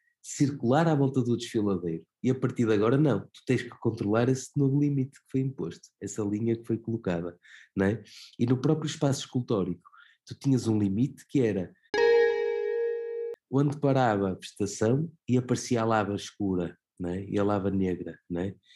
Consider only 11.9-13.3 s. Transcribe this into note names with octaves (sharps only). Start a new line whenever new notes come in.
G#4 A#4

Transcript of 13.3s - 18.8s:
onde parava a vegetação e aparecia a lava escura, não é? E a lava negra, não é?